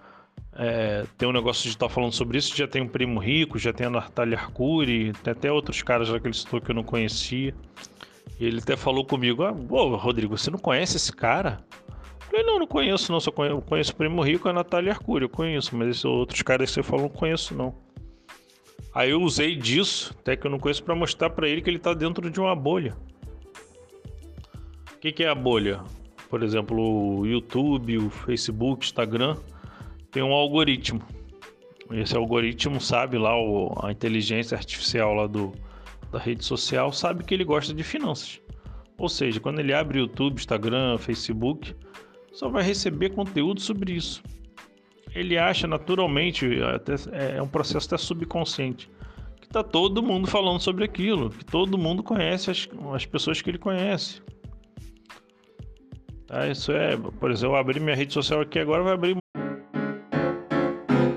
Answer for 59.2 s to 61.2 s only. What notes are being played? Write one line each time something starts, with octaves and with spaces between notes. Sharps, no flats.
D3 G#3 C#4
D3 G#3 C#4
D2 D3 F3 A3 C#4
D2 D3 F3 A3 C#4
C#2 C#3 F3 B3